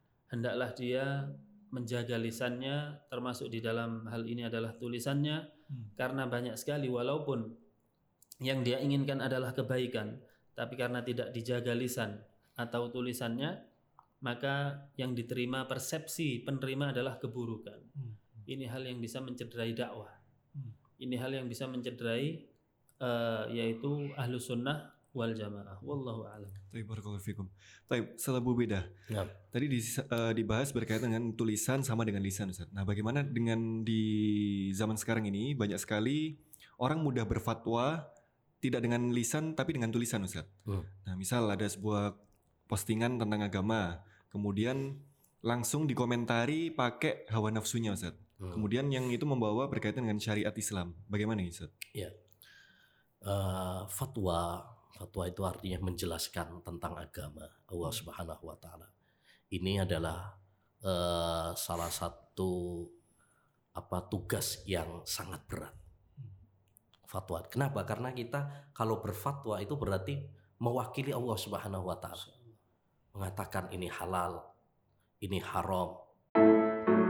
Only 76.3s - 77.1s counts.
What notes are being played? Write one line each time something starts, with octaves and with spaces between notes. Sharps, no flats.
A2 A3 E4 A4
A2 F#3 A3